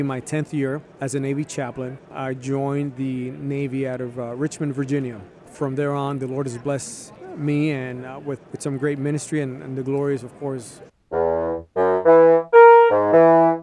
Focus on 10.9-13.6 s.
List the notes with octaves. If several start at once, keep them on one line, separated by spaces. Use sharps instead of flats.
E2
F#2
E3
A#4
G#2
E3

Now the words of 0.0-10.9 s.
my 10th year as a Navy chaplain. I joined the Navy out of uh, Richmond, Virginia. From there on, the Lord has blessed me and uh, with, with some great ministry, and, and the glory is, of course,